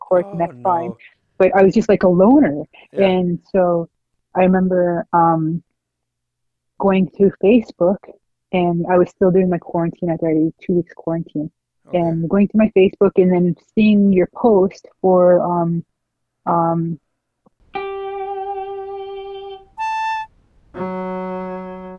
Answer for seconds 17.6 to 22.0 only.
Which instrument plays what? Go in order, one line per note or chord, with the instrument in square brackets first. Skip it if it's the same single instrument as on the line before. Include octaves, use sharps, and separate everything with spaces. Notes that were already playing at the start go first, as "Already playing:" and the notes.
[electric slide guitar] G4
[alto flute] A5
[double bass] F#3